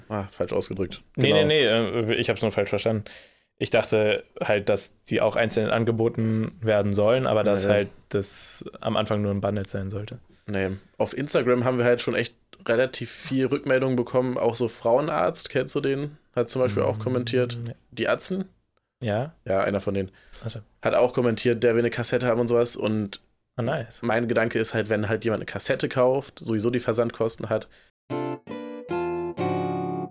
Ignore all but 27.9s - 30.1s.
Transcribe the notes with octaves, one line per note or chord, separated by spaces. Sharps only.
C3 D4 F4 A4
A#3 D4 B4
E2 F4 A5
G#2 C#3 F3 D4 D#4 F#4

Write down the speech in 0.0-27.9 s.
Ah, falsch ausgedrückt. nee, Genau. nee, nee, äh, ich hab's nur falsch verstanden. Ich dachte halt, dass die auch einzeln angeboten werden sollen, aber dass Ja, ja. halt das am Anfang nur ein Bundle sein sollte. Nee. Auf Instagram haben wir halt schon echt relativ viel Rückmeldungen bekommen. Auch so Frauenarzt, kennst du den? Hat zum Beispiel auch kommentiert. Die Atzen? Ja? Ja, einer von denen. Achso. Hat auch kommentiert, der will eine Kassette haben und sowas. Und Ah, nice. mein Gedanke ist halt, wenn halt jemand eine Kassette kauft, sowieso die Versandkosten hat,